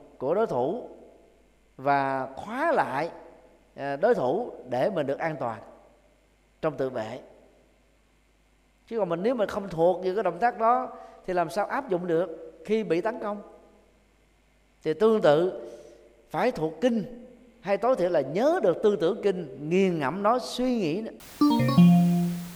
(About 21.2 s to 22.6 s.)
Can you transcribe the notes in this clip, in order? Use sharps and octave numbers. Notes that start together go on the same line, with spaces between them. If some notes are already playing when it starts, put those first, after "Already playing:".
D4
A#3
C3
C#4
F3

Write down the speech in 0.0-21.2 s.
của đối thủ và khóa lại à, đối thủ để mình được an toàn trong tự vệ. Chứ còn mình nếu mà không thuộc những cái động tác đó thì làm sao áp dụng được khi bị tấn công? Thì tương tự phải thuộc kinh hay tối thiểu là nhớ được tư tưởng kinh nghiền ngẫm nó suy nghĩ